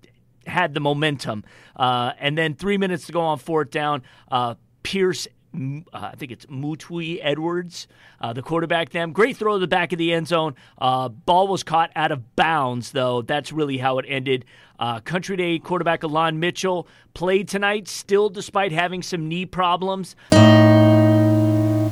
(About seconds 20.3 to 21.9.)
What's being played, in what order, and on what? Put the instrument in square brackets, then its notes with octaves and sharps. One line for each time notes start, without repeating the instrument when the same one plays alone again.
[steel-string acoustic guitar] A2 D#4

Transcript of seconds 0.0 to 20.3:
had the momentum. Uh, and then three minutes to go on fourth down. Uh, Pierce uh, I think it's Mutui Edwards, uh, the quarterback. Them great throw to the back of the end zone. Uh, ball was caught out of bounds, though. That's really how it ended. Uh, Country Day quarterback Alon Mitchell played tonight, still despite having some knee problems.